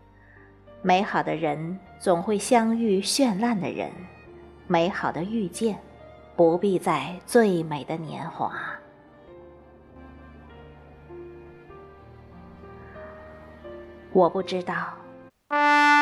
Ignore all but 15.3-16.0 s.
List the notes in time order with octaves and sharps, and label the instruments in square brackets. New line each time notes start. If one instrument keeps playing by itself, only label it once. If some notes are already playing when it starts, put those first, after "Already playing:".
[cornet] D4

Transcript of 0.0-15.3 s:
美好的人总会相遇绚烂的人，美好的遇见不必在最美的年华。我不知道。